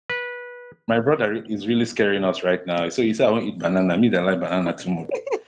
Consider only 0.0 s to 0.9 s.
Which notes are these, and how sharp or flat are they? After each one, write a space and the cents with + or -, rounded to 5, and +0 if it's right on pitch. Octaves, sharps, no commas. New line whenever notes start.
B4 -20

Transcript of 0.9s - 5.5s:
My brother is really scaring us right now. So he said, I want to eat banana. Me, that like banana too much.